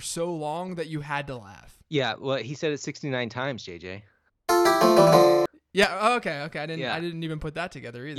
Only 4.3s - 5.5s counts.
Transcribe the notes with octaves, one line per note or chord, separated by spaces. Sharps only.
F4 A4
E4 G4
F3 A3
E3 G3
E3
D3 F3